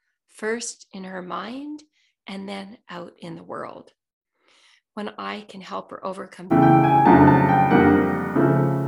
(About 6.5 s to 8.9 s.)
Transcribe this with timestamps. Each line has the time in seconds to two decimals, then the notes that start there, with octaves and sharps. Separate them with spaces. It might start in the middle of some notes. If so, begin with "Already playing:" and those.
Already playing: E2 C#3 E3 A3 G5
6.62 G5
6.84 G#5
7.05 F2 C#3 F#3 A3 D4 A5
7.27 A5
7.49 G5
7.71 F2 D3 G3 A#3 F#5
8.35 C#3 F3 A3